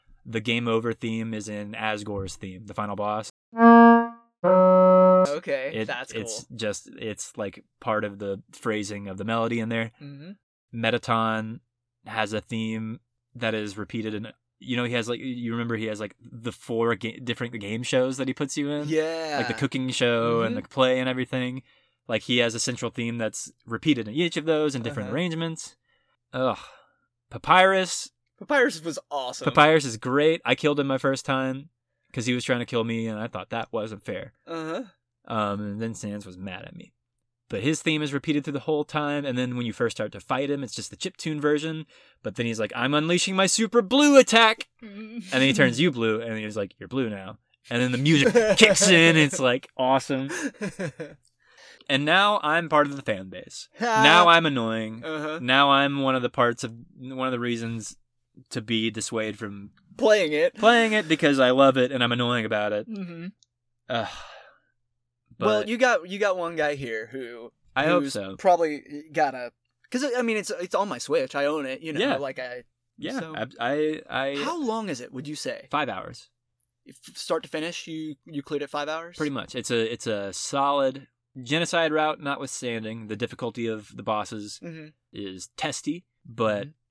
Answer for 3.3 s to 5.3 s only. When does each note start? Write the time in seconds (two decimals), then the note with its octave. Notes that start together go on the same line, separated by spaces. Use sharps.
3.55 A#3
4.44 F3
4.48 F#3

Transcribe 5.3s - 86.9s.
Okay, It- that's cool. It's just it's like part of the phrasing of the melody in there. Mm-hmm. Mettaton has a theme that is repeated in you know he has like you remember he has like the four ga- different game shows that he puts you in Yeah. like the cooking show and Mhm. the play and everything like he has a central theme that's repeated in each of those in different Uh-huh. arrangements ugh papyrus Papyrus was awesome. papyrus is great i killed him my first time because he was trying to kill me and i thought that wasn't fair uh-huh. um, and then Sans was mad at me. But his theme is repeated through the whole time, and then when you first start to fight him, it's just the chip tune version. But then he's like, "I'm unleashing my super blue attack," and then he turns you blue, and he's like, "You're blue now." And then the music kicks in. It's like awesome. And now I'm part of the fan base. Now I'm annoying. uh-huh. Now I'm one of the parts of one of the reasons to be dissuaded from playing it. playing it because I love it and I'm annoying about it. hmm Ugh. But well, you got you got one guy here who I hope so. Probably got a because I mean it's it's on my Switch. I own it. You know, Yeah. like I. Yeah, So- I, I, I How long is it? Would you say? five hours, If start to finish, you you cleared it five hours. pretty much. It's a, it's a solid genocide route, notwithstanding the difficulty of the bosses hmm is testy, but Mhm.